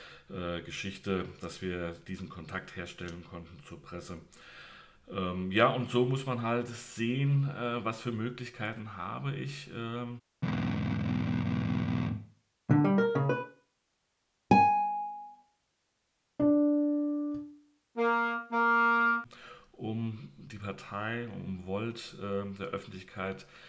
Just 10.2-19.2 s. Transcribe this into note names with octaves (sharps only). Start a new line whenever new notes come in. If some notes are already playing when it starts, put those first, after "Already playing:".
E2 G#2
D3
G3
A#4
C#3
B4
G#5
D4
A#3
A#3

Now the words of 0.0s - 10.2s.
äh, Geschichte, dass wir diesen Kontakt herstellen konnten zur Presse. Ähm, ja, und so muss man halt sehen, was für Möglichkeiten habe ich